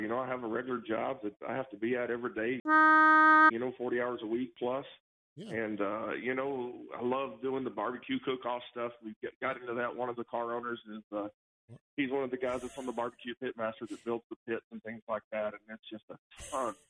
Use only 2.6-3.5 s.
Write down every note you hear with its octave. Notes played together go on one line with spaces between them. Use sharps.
D#4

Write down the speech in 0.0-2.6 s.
You know, I have a regular job that I have to be at every day.